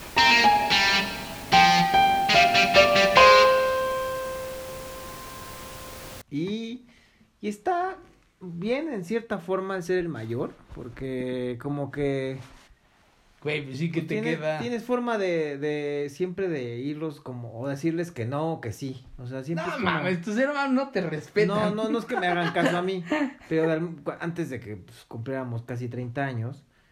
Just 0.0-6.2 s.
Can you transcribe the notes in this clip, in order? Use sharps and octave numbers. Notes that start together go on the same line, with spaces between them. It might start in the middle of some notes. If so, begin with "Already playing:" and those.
C4 A#5
A#3
G#5
G3
F3 G5
G5
G#3
G3 F5
G3
G3 D5
G3
G#3 C5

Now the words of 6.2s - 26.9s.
Y, y está bien en cierta forma el ser el mayor, porque como que Güey, pues sí que te tienes, queda. tienes forma de, de siempre de irlos como, o decirles que no, o que sí. O sea, siempre No es como- mames, tus hermanos no te respetan. No, no, no es que me hagan caso a mí, pero antes de que pues, cumpliéramos casi 30 años,